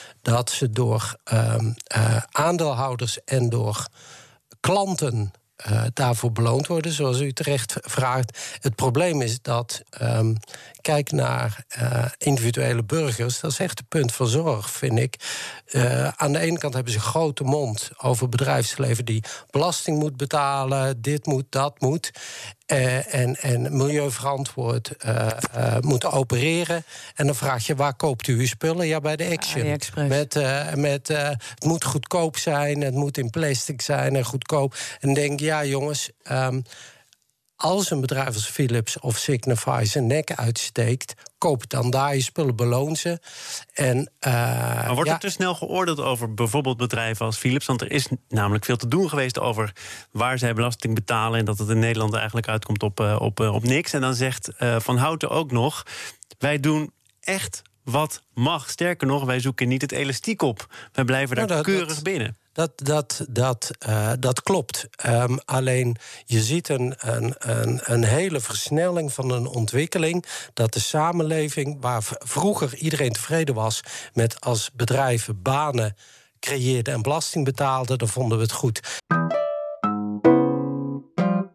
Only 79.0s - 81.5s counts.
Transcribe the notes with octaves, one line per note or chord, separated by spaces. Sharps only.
E2 E3 D#6 G6
D5 E5
G#2 E6
C#3 B3 E4 B4 C5
F3 G3 F4